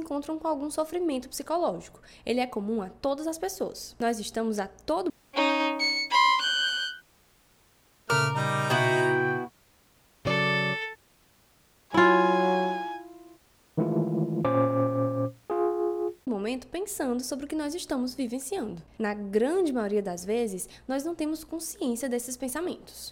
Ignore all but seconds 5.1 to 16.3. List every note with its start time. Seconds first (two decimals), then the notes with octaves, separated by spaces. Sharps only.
5.34 C#4 D#4
5.80 C#7
6.10 B5 C6
6.41 F#6 G6
8.10 A#2 C#3 A3 A#4 D6 F6
8.36 G3 D#4 A#5
8.70 B2 E4 F#4 G5
10.25 C#3 F#3 A4 D5
11.94 F#3 E4 F4 G#5
13.78 D#3 E3 G#3 A3 E4 F4
14.45 A#2 C#4 C5 D6
15.50 F4 G#4